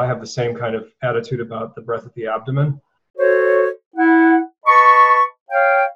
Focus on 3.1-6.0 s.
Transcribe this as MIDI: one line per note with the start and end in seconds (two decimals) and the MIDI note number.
3.18 3.68 66
3.18 3.68 69
3.18 3.68 72
3.18 3.68 73
3.96 4.39 64
3.96 4.39 78
4.66 5.23 71
4.66 5.23 75
4.66 5.23 81
4.66 5.23 83
4.66 5.23 85
5.50 5.84 73
5.50 5.84 77
5.50 5.84 79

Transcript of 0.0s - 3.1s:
I have the same kind of attitude about the breath at the abdomen.